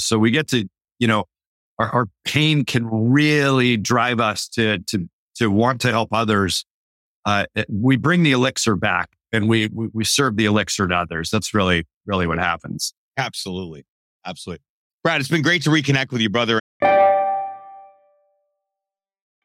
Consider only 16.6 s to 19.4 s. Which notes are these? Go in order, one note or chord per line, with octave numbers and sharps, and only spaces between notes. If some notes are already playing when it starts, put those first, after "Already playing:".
D5 G5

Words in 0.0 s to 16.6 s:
So we get to, you know, our, our pain can really drive us to, to, to want to help others uh, we bring the elixir back and we, we we serve the elixir to others. That's really really what happens. Absolutely. Absolutely. Brad, it's been great to reconnect with you, brother.